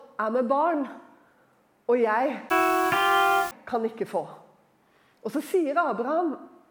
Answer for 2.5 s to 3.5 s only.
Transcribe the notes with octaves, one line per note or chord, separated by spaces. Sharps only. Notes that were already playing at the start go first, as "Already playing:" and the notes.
Already playing: E4 F#4
F4 G4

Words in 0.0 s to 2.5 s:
er med barn, og jeg